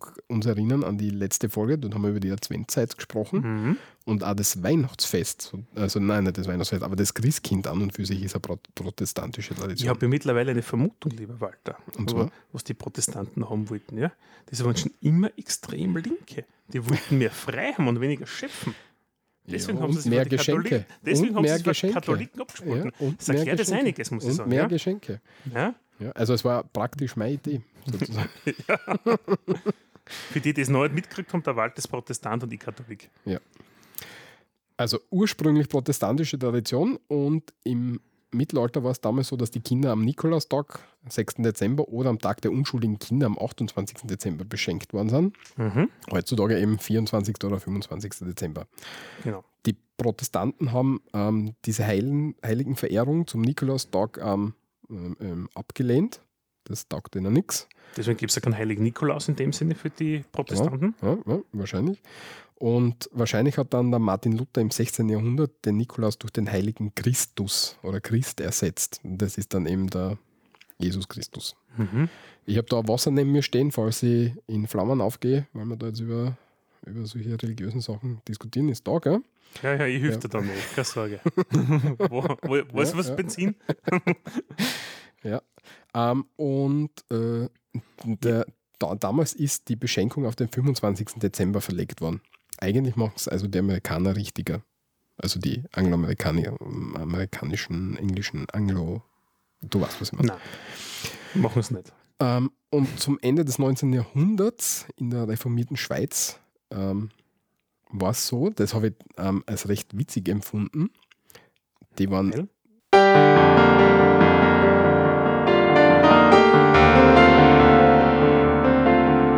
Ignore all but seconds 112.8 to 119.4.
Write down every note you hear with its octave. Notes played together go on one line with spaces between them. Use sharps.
G3 G4 G5
D3
F2
A#3
G3
D3
F2
A#3
G3
D3
F2
A#3
G3 F4 F5
D3
D4 D5
F2
D#4 D#5
A#3
A3 G4 G5
D3
D#2
C4
A3 F4 F5
D3
D#2
C4
A3
D3
D#2
C4
A3 F4 F5
D3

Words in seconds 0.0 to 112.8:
uns erinnern an die letzte Folge, dann haben wir über die Adventzeit gesprochen mhm. und auch das Weihnachtsfest, also nein, nicht das Weihnachtsfest, aber das Christkind an und für sich ist eine pro- protestantische Ich Tradition. habe ja mittlerweile eine Vermutung, lieber Walter, Und zwar? aber was die Protestanten haben wollten. Ja? Das waren schon immer extrem Linke. Die wollten mehr frei haben und weniger schöpfen. Deswegen Ja, haben sie sich mehr Geschenke. Katholiken, deswegen haben mehr sie Geschenke. Katholiken abgespalten. und das erklärt jetzt Geschenke. einiges, muss ich sagen. mehr Ja? Geschenke. Ja? Ja, also es war praktisch meine Idee, sozusagen. Für die, die es noch nicht mitgekriegt haben, der Walter ist Protestant und ich Katholik. ja. Also ursprünglich protestantische Tradition und im Mittelalter war es damals so, dass die Kinder am Nikolaustag, 6. Dezember, oder am Tag der unschuldigen Kinder am 28. Dezember beschenkt worden sind. Mhm. Heutzutage eben 24. oder 25. Dezember. Genau. Die Protestanten haben ähm, diese heiligen, heiligen Verehrung zum Nikolaustag ähm, ähm, abgelehnt. Das taugt ihnen nichts. Deswegen gibt es ja keinen heiligen Nikolaus in dem Sinne für die Protestanten. Ja, ja, wahrscheinlich. Und wahrscheinlich hat dann der Martin Luther im 16. Jahrhundert den Nikolaus durch den heiligen Christus oder Christ ersetzt. Und das ist dann eben der Jesus Christus. Mhm. Ich habe da Wasser neben mir stehen, falls ich in Flammen aufgehe, weil wir da jetzt über, über solche religiösen Sachen diskutieren. Ist da, gell? Ja, ja, ich hilf Ja. dir dann nicht, keine Sorge. wo, wo, weißt du, was ja. Benzin? Ja. Ähm, und äh, der, da, damals ist die Beschenkung auf den 25. Dezember verlegt worden. Eigentlich macht es also die Amerikaner richtiger. Also die Angloamerikaner, ähm, amerikanischen, englischen, Anglo. Du weißt, was ich meine. Nein, machen wir es nicht. Ähm, und zum Ende des 19. Jahrhunderts in der reformierten Schweiz ähm, war es so, das habe ich ähm, als recht witzig empfunden. Die waren?